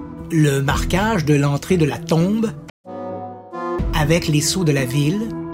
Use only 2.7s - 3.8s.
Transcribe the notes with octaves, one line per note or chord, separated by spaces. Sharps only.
G#2 F#3 B3
F3 B3 F4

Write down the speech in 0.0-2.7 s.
le marquage de l'entrée de la tombe